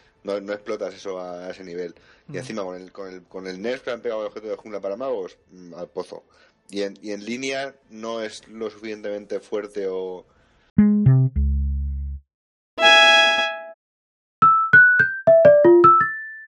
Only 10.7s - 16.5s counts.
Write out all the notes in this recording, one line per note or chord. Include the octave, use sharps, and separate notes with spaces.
G#3
C3
C#2
E5 G#5
E6
F#6
G6
E5
D5
F4
E6
A6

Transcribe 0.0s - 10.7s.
No, no explotas eso a, a ese nivel. Y Mm. encima con el, con el, con el nerf que han pegado al objeto de jungla para magos, mm, al pozo. Y en, y en línea no es lo suficientemente fuerte o